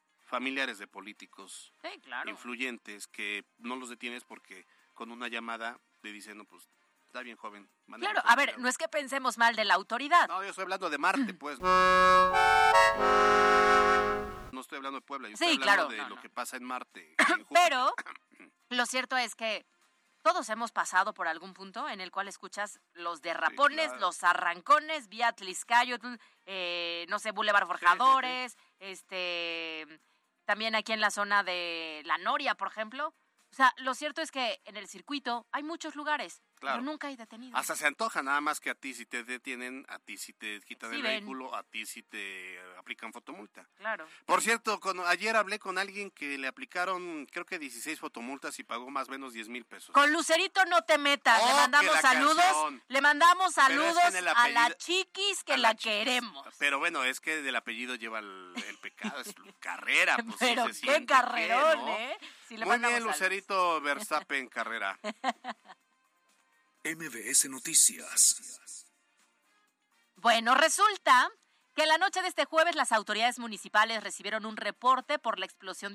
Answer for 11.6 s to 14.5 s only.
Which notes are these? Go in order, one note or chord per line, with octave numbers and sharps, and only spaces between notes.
F#3 C#5
A4 F#5 G5
C#5 E5 A#5
G#3 C4 F#4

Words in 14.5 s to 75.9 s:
no estoy hablando de Puebla. Yo Sí, estoy hablando claro, de no, lo no. que pasa en Marte. en pero lo cierto es que todos hemos pasado por algún punto en el cual escuchas los derrapones, claro. los arrancones, vía Tliscayotl, eh, no sé, Boulevard Forjadores, este, también aquí en la zona de La Noria, por ejemplo. O sea, lo cierto es que en el circuito hay muchos lugares, Claro. pero nunca hay detenidos. Hasta se antoja, nada más que a ti si te detienen, a ti si te quitan Sí, el ven. vehículo, a ti si te aplican fotomulta. Claro. Por cierto, con- ayer hablé con alguien que le aplicaron, creo que 16 fotomultas y pagó más o menos 10 mil pesos. Con Lucerito no te metas, Oh, le que mandamos saludos, canción. le mandamos Pero es que saludos a la chiquis que la, la chiquis. queremos. Pero bueno, es que del apellido lleva el, el pecado, es carrera. Pues, sí Pero se qué que, carrerón, ¿no? ¿eh? Sí, Muy bien. Lucerito Verstappen, carrera. MBS Noticias. Bueno, resulta que la noche de este jueves las autoridades municipales recibieron un reporte por la explosión